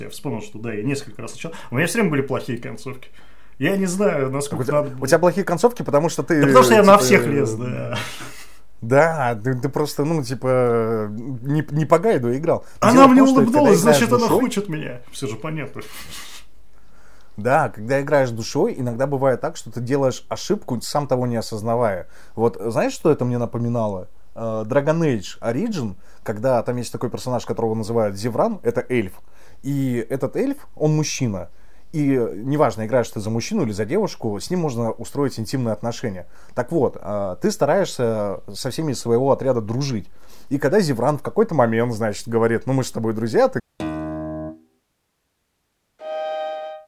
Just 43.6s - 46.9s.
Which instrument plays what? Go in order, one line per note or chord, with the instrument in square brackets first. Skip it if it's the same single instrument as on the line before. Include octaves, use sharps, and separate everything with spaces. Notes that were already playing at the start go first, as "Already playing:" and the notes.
[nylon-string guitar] D#2
[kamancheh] D#5 G5